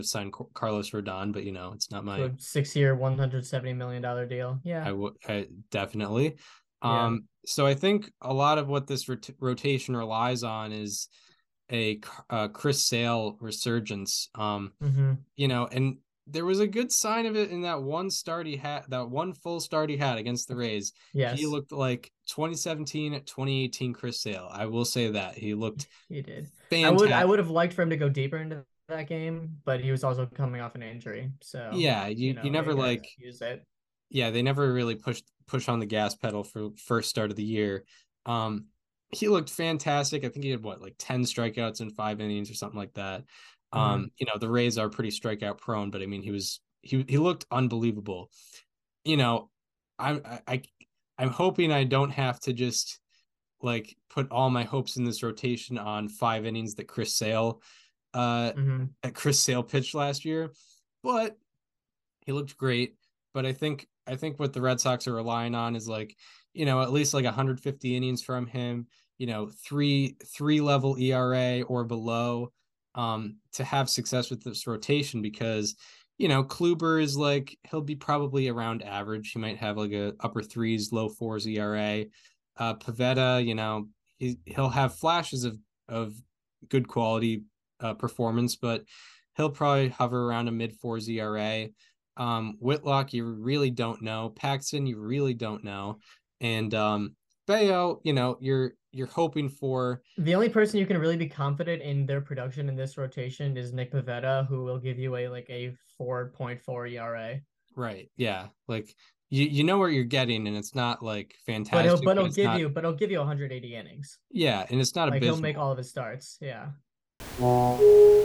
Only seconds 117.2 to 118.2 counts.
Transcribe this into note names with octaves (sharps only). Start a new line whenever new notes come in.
B2
G#4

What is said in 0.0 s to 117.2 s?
have signed Carlos Rodon, but you know, it's not my six year, one hundred seventy million dollar deal. Yeah, I would definitely. Yeah. Um, so I think a lot of what this rot- rotation relies on is a, a Chris Sale resurgence. Um, mm-hmm. you know, and there was a good sign of it in that one start he had, that one full start he had against the Rays. Yes. He looked like 2017, 2018 Chris Sale. I will say that. He looked he did. Fantastic. I would I would have liked for him to go deeper into that game, but he was also coming off an injury. So Yeah, you, you, know, you never like use it. Yeah, they never really pushed push on the gas pedal for first start of the year. Um he looked fantastic. I think he had what like 10 strikeouts in five innings or something like that. Mm-hmm. Um, you know, the Rays are pretty strikeout prone, but I mean, he was he he looked unbelievable. You know, I'm I I'm hoping I don't have to just like put all my hopes in this rotation on five innings that Chris Sale uh mm-hmm. at Chris Sale pitched last year, but he looked great. But I think I think what the Red Sox are relying on is like, you know, at least like 150 innings from him, you know, three three level ERA or below um, to have success with this rotation because you know Kluber is like he'll be probably around average. He might have like a upper threes, low fours ERA. Uh, Pivetta, you know, he he'll have flashes of of good quality uh, performance, but he'll probably hover around a mid fours ERA. Um, Whitlock, you really don't know. Paxton, you really don't know. And um, Bello, you know, you're you're hoping for. The only person you can really be confident in their production in this rotation is Nick Pivetta, who will give you a like a four point four ERA. Right. Yeah. Like you, you know what you're getting, and it's not like fantastic. But he'll, but he'll give not... you, but he'll give you 180 innings. Yeah, and it's not like abysmal. he'll make all of his starts. Yeah.